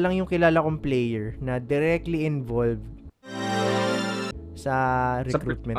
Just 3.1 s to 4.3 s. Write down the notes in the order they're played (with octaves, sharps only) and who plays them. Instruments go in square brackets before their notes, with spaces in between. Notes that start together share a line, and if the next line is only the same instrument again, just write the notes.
[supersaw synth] A2 G3 C4 G6 A#6
F6 A6
E6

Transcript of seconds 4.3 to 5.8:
sa recruitment